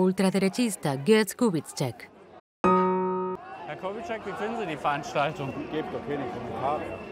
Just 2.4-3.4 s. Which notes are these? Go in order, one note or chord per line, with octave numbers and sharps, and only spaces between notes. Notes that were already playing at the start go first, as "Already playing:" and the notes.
F#3 D#6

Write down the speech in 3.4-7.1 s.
Herr Kubitschek, wie finden Sie die Veranstaltung? Gebt doch keine Kommentare.